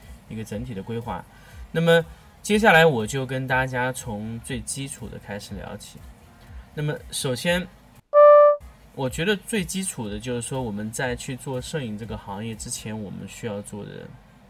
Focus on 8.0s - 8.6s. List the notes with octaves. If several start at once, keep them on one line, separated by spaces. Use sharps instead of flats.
D5